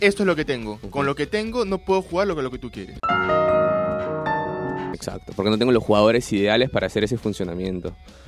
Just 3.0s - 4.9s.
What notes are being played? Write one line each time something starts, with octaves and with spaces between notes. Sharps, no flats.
E6
F#2 F5 F6
D#3 D#5 D#6
G#1 D#5 D#6
F#3
F#2
D#3
G1 A5 A6
F#3
C#3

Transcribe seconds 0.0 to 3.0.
Esto es lo que tengo. Con lo que tengo no puedo jugar lo que, lo que tú quieres.